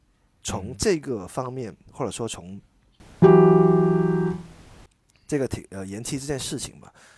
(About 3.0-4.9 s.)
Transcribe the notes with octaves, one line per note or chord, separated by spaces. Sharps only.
E3 F#3 G4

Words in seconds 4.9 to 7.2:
这个停呃延期这件事情吧，